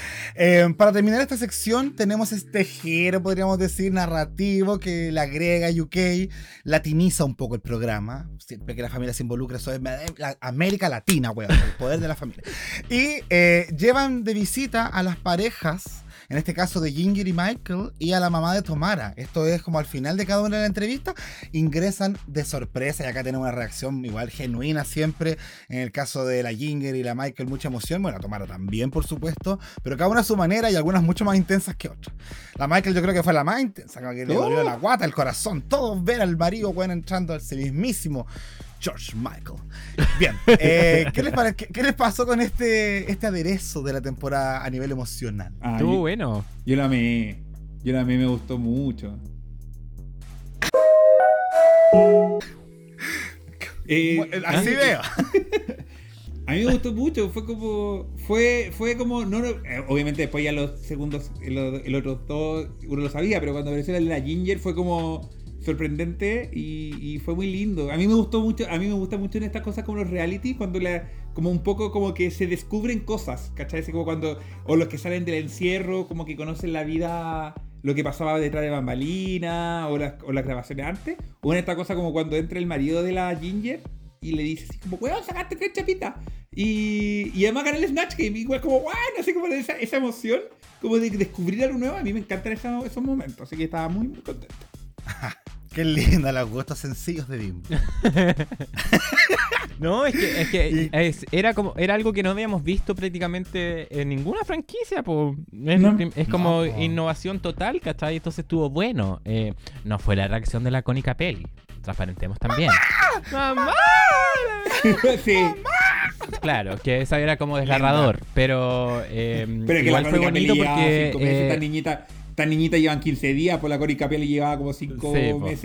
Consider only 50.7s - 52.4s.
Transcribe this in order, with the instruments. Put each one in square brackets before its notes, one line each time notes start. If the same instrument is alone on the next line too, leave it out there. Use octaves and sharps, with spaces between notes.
[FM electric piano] C5 [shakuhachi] D#5
[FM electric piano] F#5
[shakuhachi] E5
[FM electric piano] F#3 G#4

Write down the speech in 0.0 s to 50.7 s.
Eh, para terminar esta sección, tenemos este giro, podríamos decir, narrativo que le agrega UK, latiniza un poco el programa. Siempre que la familia se involucra, eso es la América Latina, weón, el poder de la familia. Y eh, llevan de visita a las parejas en este caso de Ginger y Michael, y a la mamá de Tomara. Esto es como al final de cada una de las entrevistas, ingresan de sorpresa y acá tenemos una reacción igual genuina siempre. En el caso de la Ginger y la Michael, mucha emoción. Bueno, Tomara también, por supuesto, pero cada una a su manera y algunas mucho más intensas que otras. La Michael yo creo que fue la más intensa, que le dolió la guata, el corazón, todos ver al marido, bueno, entrando al mismísimo George Michael. Bien, eh, ¿qué, les pasó con este, este aderezo de la temporada a nivel emocional? Ah, Estuvo bueno. Yo la amé. Yo la amé, me gustó mucho.